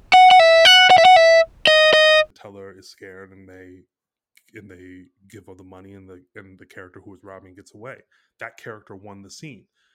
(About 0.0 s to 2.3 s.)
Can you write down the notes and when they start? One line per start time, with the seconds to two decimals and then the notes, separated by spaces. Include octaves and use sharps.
0.14 F#5
0.31 F#5
0.39 E5
0.65 F#5
0.90 F#5
0.98 E5
1.05 F#5
1.16 E5
1.67 D#5
1.93 D#5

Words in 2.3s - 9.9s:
teller is scared, and they and they give all the money, and the and the character who was robbing gets away. That character won the scene.